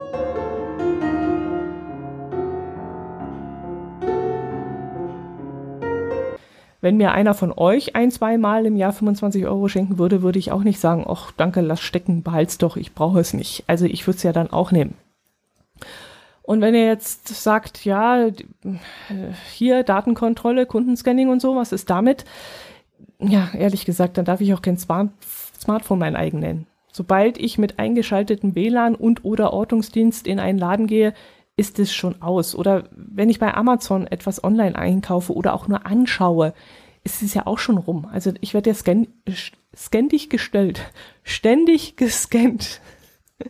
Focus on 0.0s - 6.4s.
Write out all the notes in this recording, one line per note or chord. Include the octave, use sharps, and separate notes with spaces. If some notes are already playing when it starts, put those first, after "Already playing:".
Already playing: D#3 C#5
D#2 C5
A4
D#3
F4
D#2 D#4
F4
F3
C#3
F2 F#4
F1
C#2
F3
F#4
C3 A4
C#2
F3
C#3
F#2 A#4
C5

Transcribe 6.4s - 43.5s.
Wenn mir einer von euch ein, zwei Mal im Jahr 25 Euro schenken würde, würde ich auch nicht sagen, ach danke, lass stecken, behalt's doch, ich brauche es nicht. Also ich würde es ja dann auch nehmen. Und wenn ihr jetzt sagt, ja, hier Datenkontrolle, Kundenscanning und so, was ist damit? Ja, ehrlich gesagt, dann darf ich auch kein Smart Smartphone mein eigen nennen. Sobald ich mit eingeschaltetem WLAN und oder Ortungsdienst in einen Laden gehe, ist es schon aus. Oder wenn ich bei Amazon etwas online einkaufe oder auch nur anschaue, ist es ja auch schon rum. Also ich werde ja scan ständig gestellt, ständig gescannt.